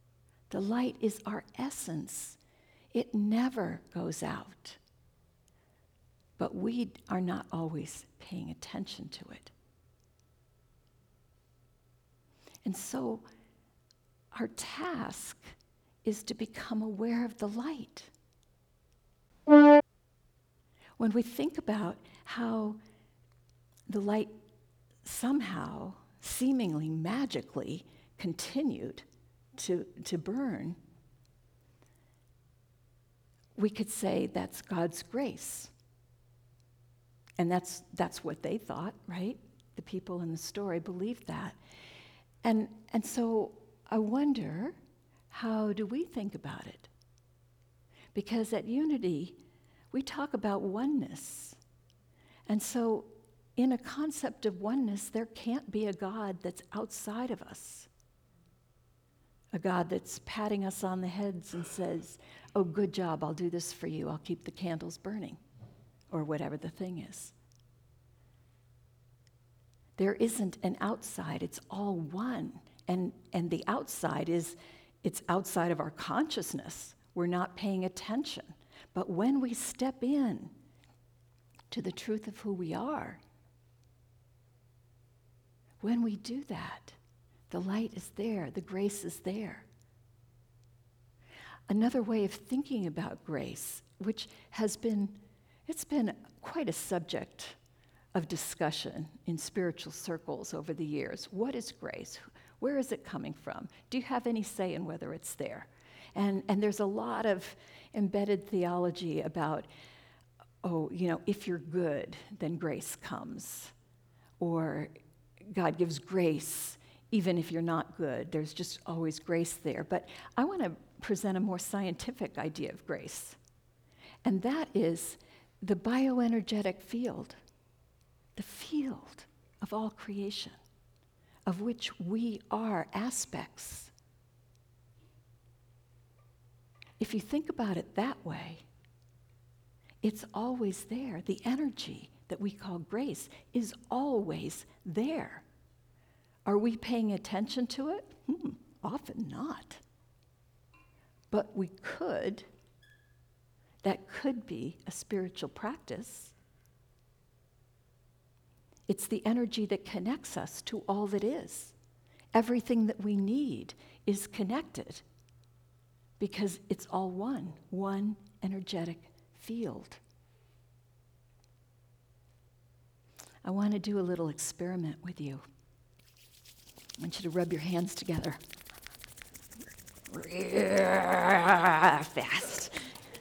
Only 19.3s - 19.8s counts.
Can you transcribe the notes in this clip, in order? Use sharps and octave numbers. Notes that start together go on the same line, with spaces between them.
D4